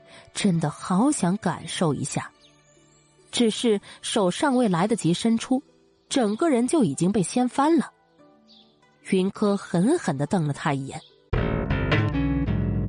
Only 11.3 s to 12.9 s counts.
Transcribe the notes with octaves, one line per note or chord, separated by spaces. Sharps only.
D#1 A1
G1 C2 F2
G#2 D3
B1 D3 E3 C#4
A#1 G#2 D3 F#3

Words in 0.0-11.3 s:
真的好想感受一下。只是手尚未来得及伸出，整个人就已经被掀翻了。云柯狠狠的瞪了他一眼，